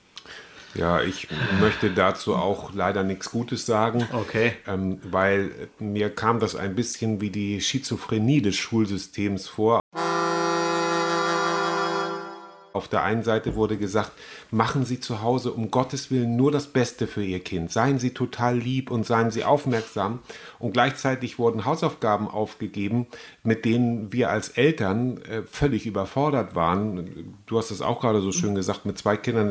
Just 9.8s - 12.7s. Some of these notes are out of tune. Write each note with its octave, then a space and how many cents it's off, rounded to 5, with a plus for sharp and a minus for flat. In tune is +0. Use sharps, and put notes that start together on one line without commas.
E3 +40 G3 +0 F4 +30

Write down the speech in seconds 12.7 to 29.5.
Auf der einen Seite wurde gesagt, machen Sie zu Hause um Gottes Willen nur das Beste für Ihr Kind. Seien Sie total lieb und seien Sie aufmerksam. Und gleichzeitig wurden Hausaufgaben aufgegeben, mit denen wir als Eltern äh, völlig überfordert waren. Du hast es auch gerade so schön gesagt, mit zwei Kindern.